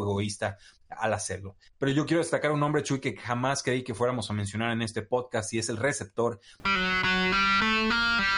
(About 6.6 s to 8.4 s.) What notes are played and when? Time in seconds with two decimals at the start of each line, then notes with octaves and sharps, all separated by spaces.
6.65 G3
6.75 F#3
7.04 F#3
7.32 G3
7.62 A3
7.90 A#3
8.19 G3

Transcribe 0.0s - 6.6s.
egoísta al hacerlo. Pero yo quiero destacar un nombre, Chuy, que jamás creí que fuéramos a mencionar en este podcast y es el receptor